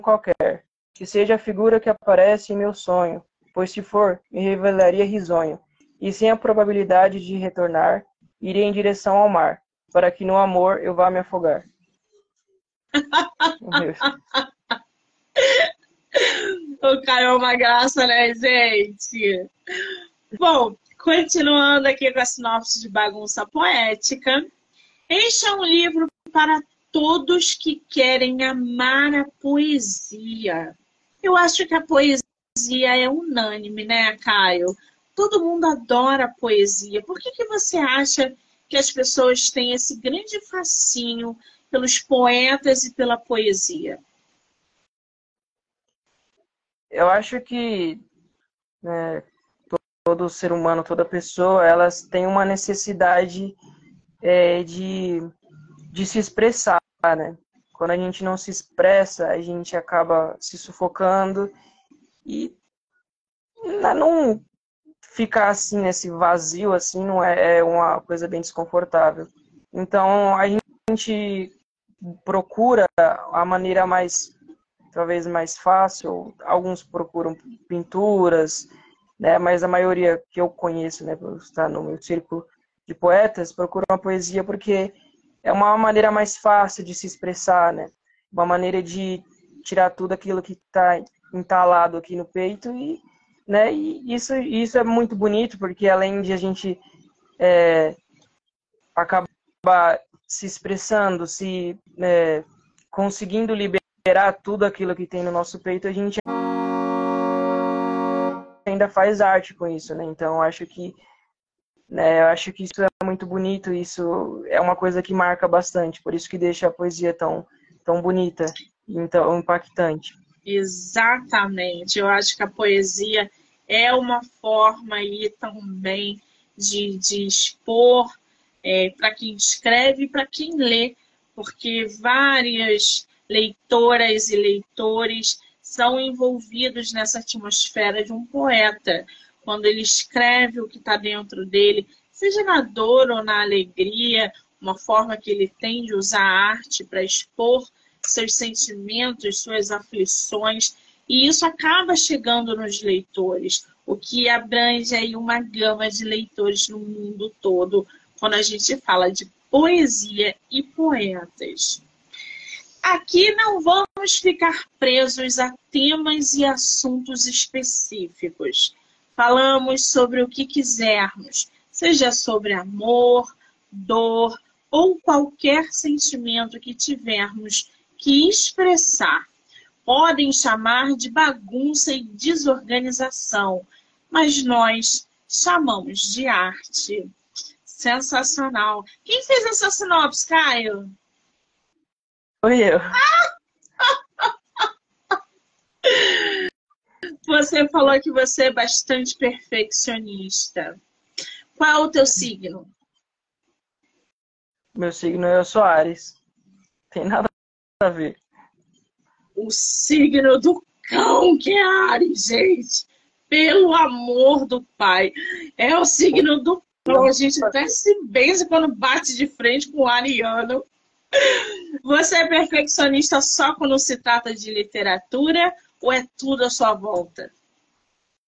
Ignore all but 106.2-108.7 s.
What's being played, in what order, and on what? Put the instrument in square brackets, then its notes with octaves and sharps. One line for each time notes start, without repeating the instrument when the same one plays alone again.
[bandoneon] F#3 A#3 C#4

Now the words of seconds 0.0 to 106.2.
qualquer. Que seja a figura que aparece em meu sonho, pois se for, me revelaria risonho. E sem a probabilidade de retornar, irei em direção ao mar, para que no amor eu vá me afogar. O cara é uma graça, né, gente? Bom, continuando aqui com a sinopse de bagunça poética. Este é um livro para todos que querem amar a poesia. Eu acho que a poesia é unânime, né, Caio? Todo mundo adora a poesia. Por que, que você acha que as pessoas têm esse grande fascínio pelos poetas e pela poesia? eu acho que né, todo ser humano, toda pessoa, elas têm uma necessidade é, de, de se expressar, né? Quando a gente não se expressa, a gente acaba se sufocando e não ficar assim nesse vazio assim não é, é uma coisa bem desconfortável. Então a gente procura a maneira mais talvez mais fácil. Alguns procuram pinturas, né? Mas a maioria que eu conheço, né, por estar no meu círculo de poetas, procuram a poesia porque é uma maneira mais fácil de se expressar, né? Uma maneira de tirar tudo aquilo que está entalado aqui no peito e, né? E isso, isso é muito bonito porque além de a gente é, acabar se expressando, se é, conseguindo liberar tudo aquilo que tem no nosso peito, a gente